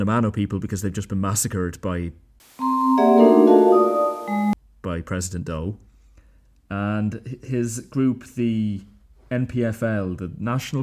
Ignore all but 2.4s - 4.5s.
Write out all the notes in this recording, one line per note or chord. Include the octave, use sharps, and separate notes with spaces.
C4 A#5 C6
A#3 G4 G#4 D5 E5 F#5
A3 D4 D#4 F#4 A4 A#4
F4 F#4 A#4 D#5 F5 A5
D5 D#6
G#3